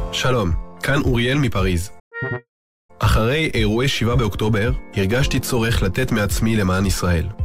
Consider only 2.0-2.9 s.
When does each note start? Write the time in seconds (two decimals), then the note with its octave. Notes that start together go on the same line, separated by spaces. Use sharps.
2.14 A#4
2.22 C3
2.31 B2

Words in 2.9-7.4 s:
אחרי אירועי 7 באוקטובר, הרגשתי צורך לתת מעצמי למען ישראל.